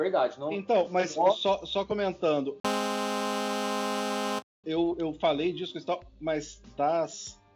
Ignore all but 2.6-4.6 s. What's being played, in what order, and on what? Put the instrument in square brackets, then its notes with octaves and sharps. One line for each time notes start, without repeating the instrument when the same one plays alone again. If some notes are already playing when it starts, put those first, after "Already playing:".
[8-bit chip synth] G#3 C4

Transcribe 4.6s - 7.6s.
eu, eu falei disso, mas das,